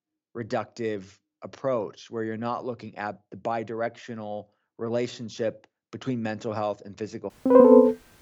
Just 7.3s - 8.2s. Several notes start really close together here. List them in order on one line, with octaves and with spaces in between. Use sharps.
C4 B4 C5 B3 A4